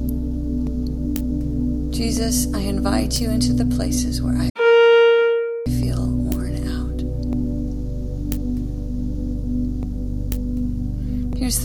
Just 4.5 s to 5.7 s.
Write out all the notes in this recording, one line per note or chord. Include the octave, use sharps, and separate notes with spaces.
A#4